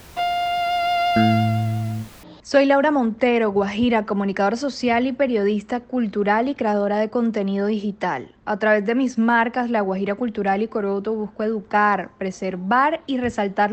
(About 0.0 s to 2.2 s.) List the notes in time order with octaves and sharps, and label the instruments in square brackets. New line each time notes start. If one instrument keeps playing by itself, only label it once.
[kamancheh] F5
[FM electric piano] A2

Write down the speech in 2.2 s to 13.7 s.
Soy Laura Montero, Guajira, comunicadora social y periodista cultural y creadora de contenido digital. A través de mis marcas La Guajira Cultural y Coroto busco educar, preservar y resaltar